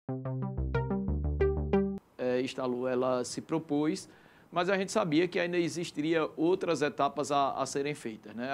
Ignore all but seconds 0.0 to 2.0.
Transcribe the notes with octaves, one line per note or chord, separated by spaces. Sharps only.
C3
C3
G3
C2
C3 A#4
G3
D2
D2
D2 G4
D2
G3 G4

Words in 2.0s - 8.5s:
é, instalou ela se propôs, mas a gente sabia que ainda existiria outras etapas a, a serem feitas, né?